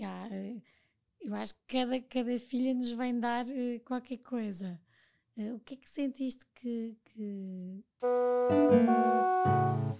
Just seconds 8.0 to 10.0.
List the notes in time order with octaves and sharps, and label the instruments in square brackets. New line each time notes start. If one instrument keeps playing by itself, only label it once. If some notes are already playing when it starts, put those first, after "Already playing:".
[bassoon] B3
[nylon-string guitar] D4 D#4 E5
A3 A#3 B4
[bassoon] F#4
[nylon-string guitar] A2 C#3